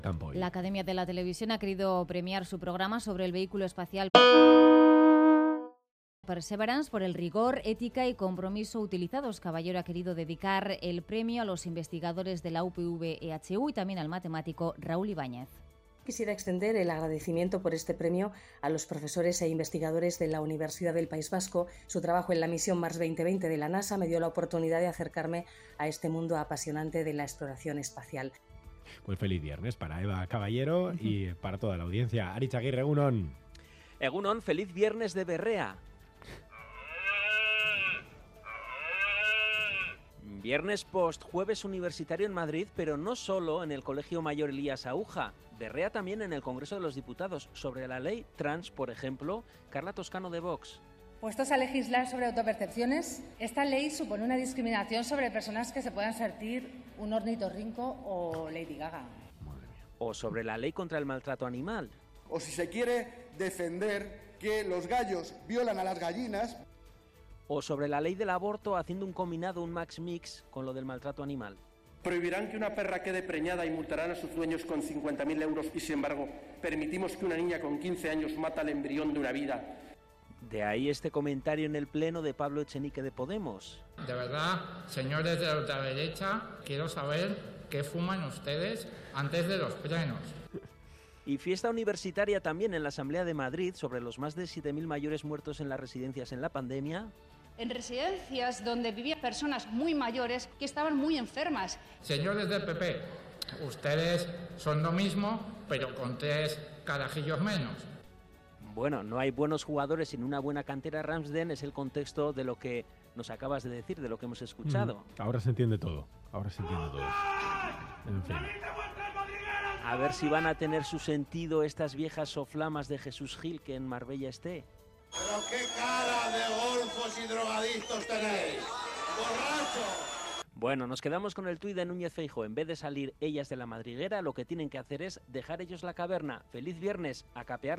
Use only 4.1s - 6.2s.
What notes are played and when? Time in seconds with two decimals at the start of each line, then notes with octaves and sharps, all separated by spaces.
4.15 B3
4.32 D#4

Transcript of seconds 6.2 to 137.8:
Perseverance por el rigor, ética y compromiso utilizados. Caballero ha querido dedicar el premio a los investigadores de la UPV EHU y también al matemático Raúl Ibáñez. Quisiera extender el agradecimiento por este premio a los profesores e investigadores de la Universidad del País Vasco. Su trabajo en la misión Mars 2020 de la NASA me dio la oportunidad de acercarme a este mundo apasionante de la exploración espacial. Pues feliz viernes para Eva Caballero y para toda la audiencia. Arich Aguirre, Egunon. Egunon, feliz viernes de Berrea. Viernes post jueves universitario en Madrid, pero no solo en el Colegio Mayor Elías Aúja. Berrea también en el Congreso de los Diputados sobre la ley trans, por ejemplo, Carla Toscano de Vox. Puestos a legislar sobre autopercepciones, esta ley supone una discriminación sobre personas que se puedan sentir un ornitorrinco o Lady Gaga. O sobre la ley contra el maltrato animal. O si se quiere defender que los gallos violan a las gallinas. O sobre la ley del aborto haciendo un combinado, un max mix con lo del maltrato animal. Prohibirán que una perra quede preñada y multarán a sus dueños con 50.000 euros y, sin embargo, permitimos que una niña con 15 años mata al embrión de una vida. De ahí este comentario en el pleno de Pablo Echenique de Podemos. De verdad, señores de la ultraderecha, quiero saber qué fuman ustedes antes de los plenos. Y fiesta universitaria también en la Asamblea de Madrid sobre los más de 7.000 mayores muertos en las residencias en la pandemia en residencias donde vivían personas muy mayores que estaban muy enfermas. Señores del PP, ustedes son lo mismo, pero con tres carajillos menos. Bueno, no hay buenos jugadores sin una buena cantera Ramsden, es el contexto de lo que nos acabas de decir, de lo que hemos escuchado. Mm, ahora se entiende todo, ahora se entiende todo. En fin. A ver si van a tener su sentido estas viejas soflamas de Jesús Gil que en Marbella esté. Pero qué cara de golfos y drogadictos tenéis. ¡Borracho! Bueno, nos quedamos con el tuit de Núñez Feijo. En vez de salir ellas de la madriguera, lo que tienen que hacer es dejar ellos la caverna. Feliz viernes, a capear